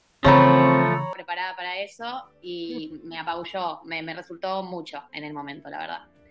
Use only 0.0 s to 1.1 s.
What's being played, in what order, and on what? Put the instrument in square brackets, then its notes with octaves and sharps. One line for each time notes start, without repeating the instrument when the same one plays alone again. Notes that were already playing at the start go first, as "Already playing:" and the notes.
[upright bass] C#3 E3 [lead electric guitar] F3 A3 [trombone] C4 [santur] C#5 A#5 B5